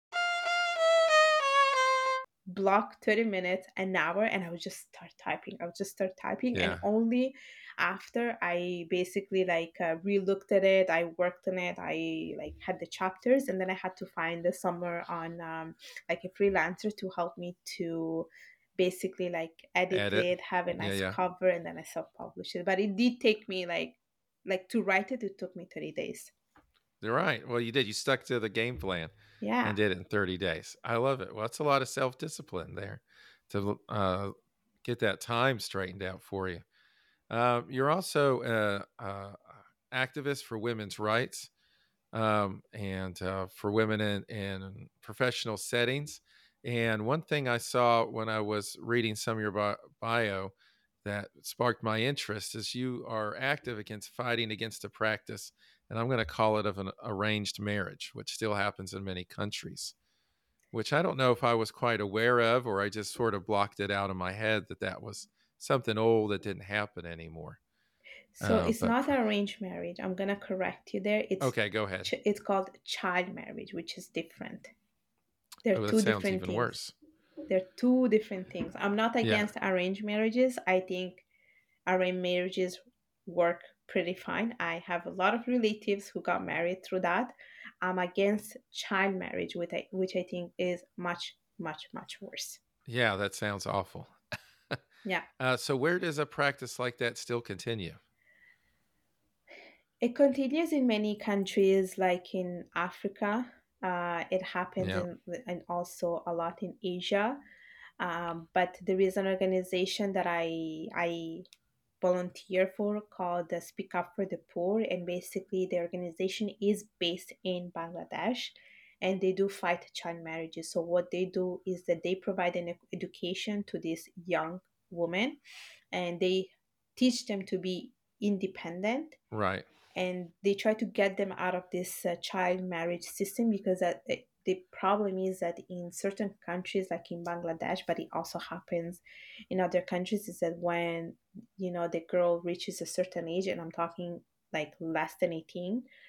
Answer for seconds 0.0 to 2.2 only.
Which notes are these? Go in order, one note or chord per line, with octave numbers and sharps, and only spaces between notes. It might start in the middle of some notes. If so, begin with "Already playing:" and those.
F5
F5
E5
D#5
C#5
C5